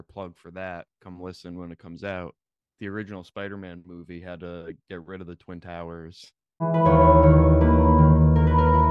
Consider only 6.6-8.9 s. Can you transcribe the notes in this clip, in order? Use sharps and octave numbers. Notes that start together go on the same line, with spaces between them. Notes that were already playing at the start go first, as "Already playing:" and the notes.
Already playing: E3 G#3
B4
D#2 C#5
D#3 C#5
A#3 B4
D#3
A#3 A#4
B4
A#4
E4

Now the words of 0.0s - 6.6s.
Plug for that. Come listen when it comes out. The original Spider-Man movie had to get rid of the Twin Towers.